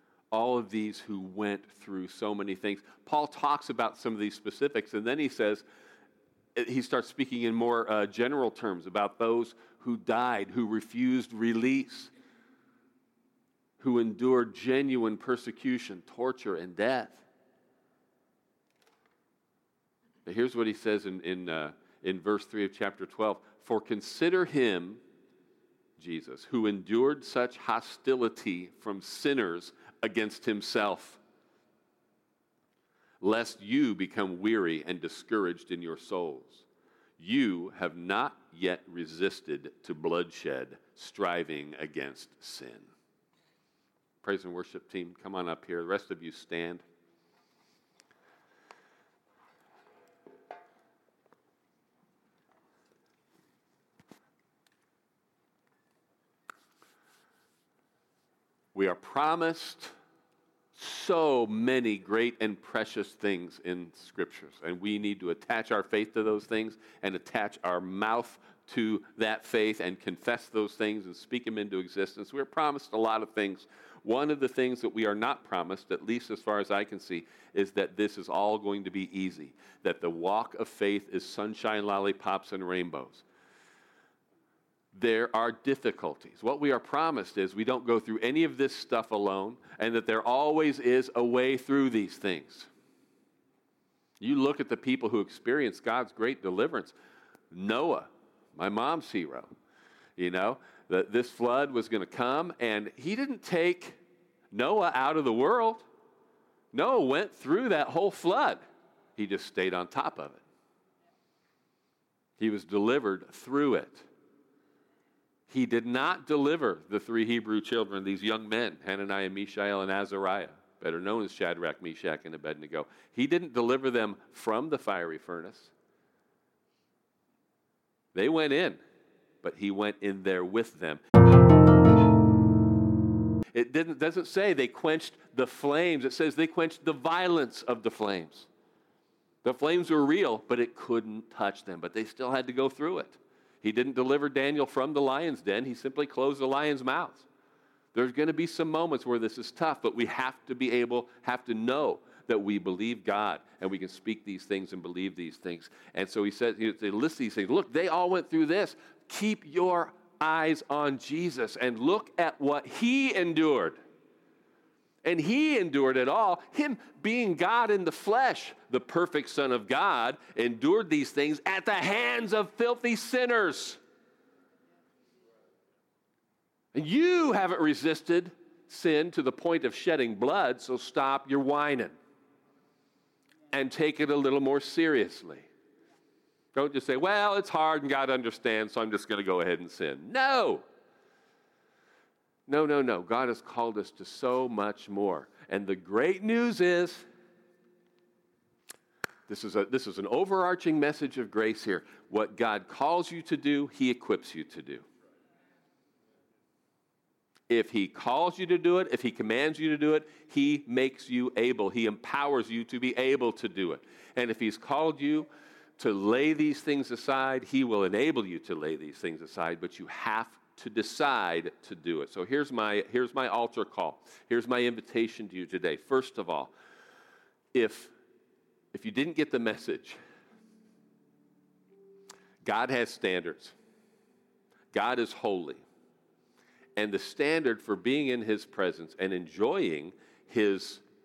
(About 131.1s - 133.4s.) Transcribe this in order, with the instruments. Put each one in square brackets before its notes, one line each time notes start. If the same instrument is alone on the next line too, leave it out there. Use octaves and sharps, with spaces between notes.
[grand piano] F2 [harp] A#2
[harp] C3
[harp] A3 [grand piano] D#4
[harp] A#3
[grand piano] A2 [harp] A3